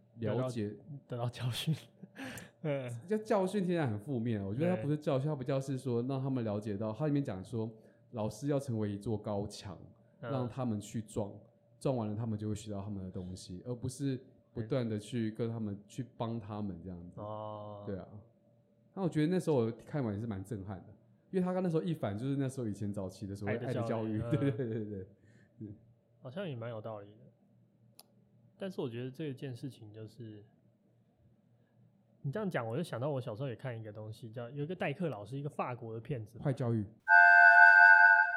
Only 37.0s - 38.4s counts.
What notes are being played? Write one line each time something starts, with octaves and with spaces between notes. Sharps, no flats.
F5 A5 F#6 G6